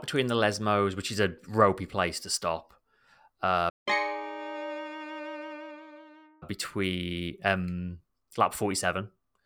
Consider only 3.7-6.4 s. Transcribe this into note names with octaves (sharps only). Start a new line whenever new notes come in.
D#4 G#4 D5 G#5 C6 A#6 C#7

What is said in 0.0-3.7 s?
between the Lesmos, which is a ropey place to stop. Uh,